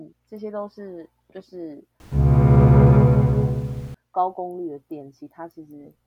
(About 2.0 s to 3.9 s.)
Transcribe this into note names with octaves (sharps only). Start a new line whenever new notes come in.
C#2 B2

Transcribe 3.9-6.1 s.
高功率的电器，它其实